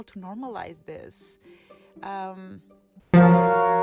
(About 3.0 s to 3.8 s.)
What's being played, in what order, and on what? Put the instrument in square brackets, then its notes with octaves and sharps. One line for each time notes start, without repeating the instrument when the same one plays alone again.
[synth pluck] F3 [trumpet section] F#4 A#4 C#5 F5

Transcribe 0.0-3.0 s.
to normalize this. Um,